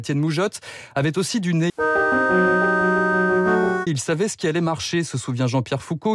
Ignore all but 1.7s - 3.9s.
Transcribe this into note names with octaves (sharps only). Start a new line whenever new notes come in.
D#4 A#4
G4
C4
F#3
F#3
G4
F#3
G4
F#3
F#3
A3 F#4
G4